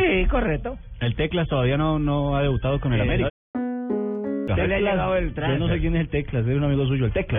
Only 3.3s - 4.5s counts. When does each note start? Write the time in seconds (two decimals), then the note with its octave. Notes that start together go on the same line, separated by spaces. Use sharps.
3.55 B3
3.90 G#3
4.24 C#4